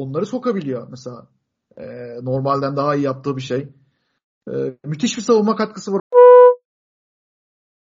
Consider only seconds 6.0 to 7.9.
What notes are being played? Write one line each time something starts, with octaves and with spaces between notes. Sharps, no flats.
B4